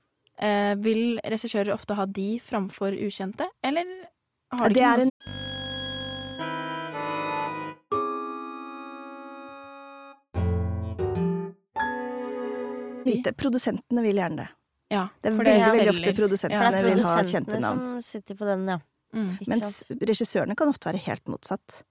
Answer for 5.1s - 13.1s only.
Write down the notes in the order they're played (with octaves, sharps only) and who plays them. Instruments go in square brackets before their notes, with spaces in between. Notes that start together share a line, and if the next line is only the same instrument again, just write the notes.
[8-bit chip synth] G1 [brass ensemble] C4 [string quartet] G#6
[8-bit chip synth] D#3 A#4 B4 [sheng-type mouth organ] E4 G6
[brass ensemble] F#1 F2 G#2 [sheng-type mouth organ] D4 A4 [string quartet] B5 D#6
[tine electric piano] C4 E4 C#5 [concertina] C#4 D#6 [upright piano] G#4 [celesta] D6
[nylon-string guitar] F2 A2 E5
D2 G2 F#4 A#4
F3 G3
[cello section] B3 C#4 G#4 [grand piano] A5 G#6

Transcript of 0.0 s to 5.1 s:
eh, vil regissører ofte ha de framfor ukjente, eller har det, Det ikke er noe å si?